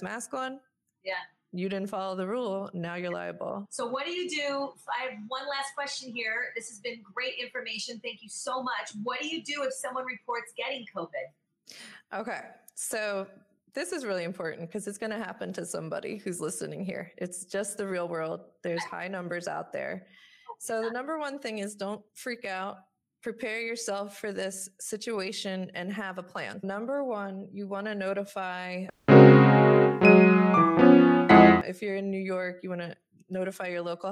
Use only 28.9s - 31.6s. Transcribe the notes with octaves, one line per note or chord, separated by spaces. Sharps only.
C#3 G#3 C4 F#4 A#4
F#3 G#3 D#7
E3 D6
F3 B3 C#4
F2 G#3 E4 G#4 F#5 B6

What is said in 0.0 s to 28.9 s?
mask on. Yeah you didn't follow the rule, now you're liable. So, what do you do? I have one last question here. This has been great information. Thank you so much. What do you do if someone reports getting COVID? Okay. So, this is really important because it's going to happen to somebody who's listening here. It's just the real world. There's high numbers out there. So, the number one thing is don't freak out. Prepare yourself for this situation and have a plan. Number one, you want to notify,